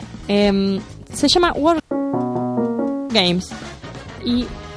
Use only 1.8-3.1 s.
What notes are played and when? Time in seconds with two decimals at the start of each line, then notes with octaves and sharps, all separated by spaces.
1.91 C#4
2.13 B2
2.35 B2
2.57 A#3
2.79 C#4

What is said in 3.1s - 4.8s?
Games y